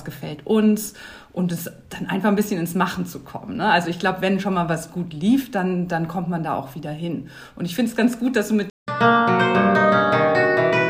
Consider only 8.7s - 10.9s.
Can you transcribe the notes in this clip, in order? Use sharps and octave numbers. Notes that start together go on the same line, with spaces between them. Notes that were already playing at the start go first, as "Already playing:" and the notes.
D4
A#3
F#3
C5
G2
D#4
C#4
D#3
F#4
E3
B4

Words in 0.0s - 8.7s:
gefällt uns und es dann einfach ein bisschen ins Machen zu kommen. Ne? Also ich glaube, wenn schon mal was gut lief, dann, dann kommt man da auch wieder hin. Und ich finde es ganz gut, dass du mit